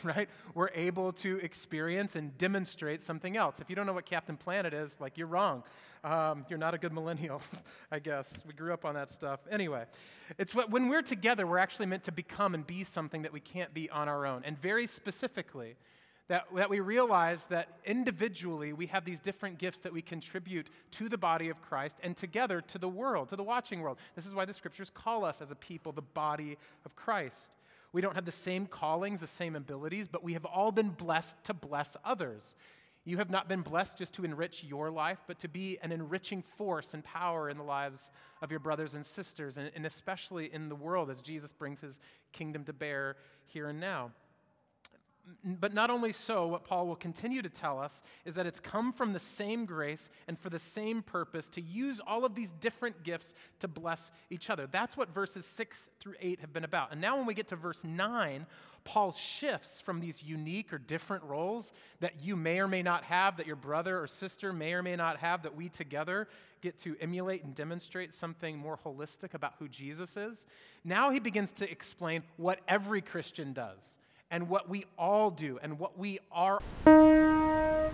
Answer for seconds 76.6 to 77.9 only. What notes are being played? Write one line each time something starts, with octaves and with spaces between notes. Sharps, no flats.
D#4